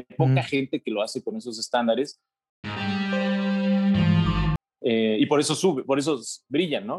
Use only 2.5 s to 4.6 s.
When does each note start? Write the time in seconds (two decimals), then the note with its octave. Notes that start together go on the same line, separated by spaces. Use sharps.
2.65 G#2
2.77 G3
3.13 C5
3.95 G2 E3 F3 G#3
4.25 G#1 D#3 D6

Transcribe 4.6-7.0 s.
eh, y por eso sube, por eso brillan, ¿no?